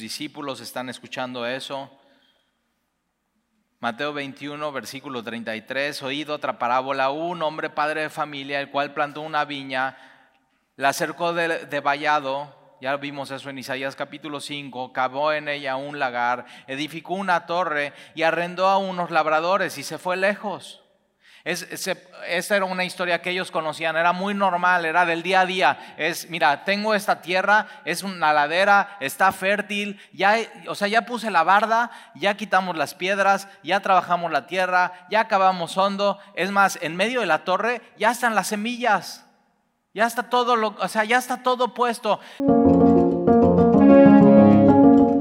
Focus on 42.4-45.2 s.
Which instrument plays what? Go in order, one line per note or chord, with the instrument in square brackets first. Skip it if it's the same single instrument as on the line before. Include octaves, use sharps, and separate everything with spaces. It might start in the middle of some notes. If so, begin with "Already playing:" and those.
Already playing: [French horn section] C#4
[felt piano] A#3
F2
A#3
F3
F3
A#3
F2
A#3
[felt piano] G#3 [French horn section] C#4
[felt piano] F4
G#3
[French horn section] C#3 [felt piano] G#3
[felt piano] G#2
C#4
C#4
A#3
C#4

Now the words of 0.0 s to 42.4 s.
discípulos están escuchando eso. Mateo 21, versículo 33, oído otra parábola, un hombre padre de familia, el cual plantó una viña la cercó de, de vallado, ya vimos eso en Isaías capítulo 5, cavó en ella un lagar, edificó una torre y arrendó a unos labradores y se fue lejos. Es, esta era una historia que ellos conocían, era muy normal, era del día a día. Es, mira, tengo esta tierra, es una ladera, está fértil, ya, o sea, ya puse la barda, ya quitamos las piedras, ya trabajamos la tierra, ya acabamos hondo. Es más, en medio de la torre ya están las semillas, ya está todo, lo, o sea, ya está todo puesto.